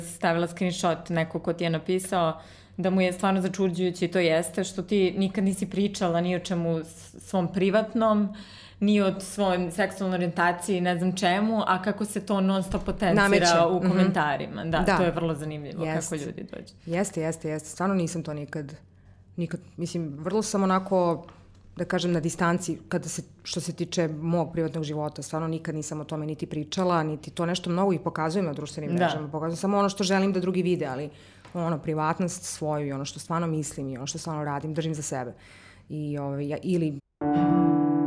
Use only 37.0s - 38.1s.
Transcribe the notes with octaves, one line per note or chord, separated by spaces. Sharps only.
D3
E3
E3